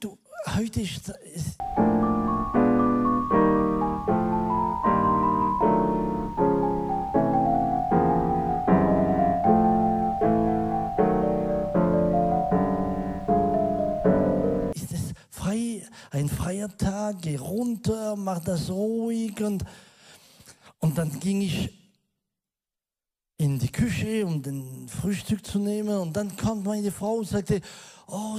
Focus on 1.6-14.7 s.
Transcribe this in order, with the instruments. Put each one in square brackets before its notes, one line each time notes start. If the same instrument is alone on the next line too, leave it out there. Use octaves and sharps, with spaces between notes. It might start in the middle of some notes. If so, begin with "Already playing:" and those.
Already playing: [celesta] F#5 G5
[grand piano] A2 F3 A#3 D4 [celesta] G#5
[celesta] D6
C#6
[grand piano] B2 G#3 B3 D4 F4 [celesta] D6
[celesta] D6
C#6
[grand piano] D#3 G3 A#3 D#4 [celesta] C#6
[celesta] D6
G#5
[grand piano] A2 F3 A3 [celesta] G5
[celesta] A5
B5
A#5
[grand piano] G2 D#3 G3 A#3 D#4 [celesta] C6
[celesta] C6
B5
B5
[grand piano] D#3 F#3 A3 D4 F4 [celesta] A#5
[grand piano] C#3 F3 G#3 C#4 [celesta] A5
[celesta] G#5
G5
[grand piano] C3 E3 A3 C#4 [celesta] G#5
[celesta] G5
F5
F#5
F#5
[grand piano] E2 C#3 F3 A#3 [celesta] G5
[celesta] G#5
G5
F#5
[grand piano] F#2 C#3 E3 G3 C4 [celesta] F#5
[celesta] D#5
E5
F#5
F5
[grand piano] A2 F3 A3 [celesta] G5
[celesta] G5
G5
G5
[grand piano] A2 E3 A3 [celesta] F5
[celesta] F#5
G5
[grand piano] D#3 F#3 A3 [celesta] F#5
[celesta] D5
D5
[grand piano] F2 D3 F3 A3 [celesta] C#5
[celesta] D5
F5
F#5
[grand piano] F#2 D3 G3
[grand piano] G2 D3 F3 G#3 [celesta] F5
[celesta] E5
D#5
[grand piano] F#2 D3 G3 B3 [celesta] C#5
[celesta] C5
A#4